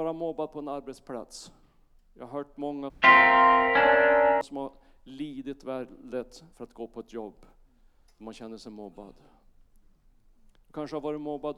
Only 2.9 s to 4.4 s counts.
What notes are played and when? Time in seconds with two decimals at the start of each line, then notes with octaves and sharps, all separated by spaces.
3.04 C4 F4 A#4 E5
3.75 C#4 D4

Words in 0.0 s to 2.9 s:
vara mobbad på en arbetsplats. Jag har hört många